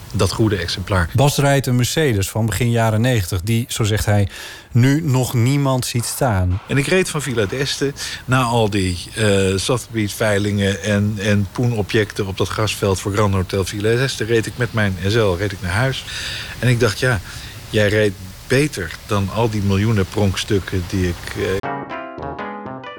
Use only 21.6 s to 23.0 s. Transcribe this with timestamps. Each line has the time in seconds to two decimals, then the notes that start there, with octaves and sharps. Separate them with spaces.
21.63 C#3 F3 G3 A#3 D#4 F#4
21.90 C4 E4 F4 G4
22.18 D#2 C#3
22.39 G#3 B3 C#4 D4 G#4
22.66 C3
22.84 B4 D5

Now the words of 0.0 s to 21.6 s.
dat goede exemplaar. Bas rijdt een Mercedes van begin jaren 90... die, zo zegt hij, nu nog niemand ziet staan. En ik reed van Villa d'Este na al die uh, Sotheby's-veilingen... en, en poenobjecten op dat grasveld voor Grand Hotel Villa d'Este... reed ik met mijn SL reed ik naar huis. En ik dacht, ja, jij reed beter dan al die miljoenen pronkstukken die ik uh,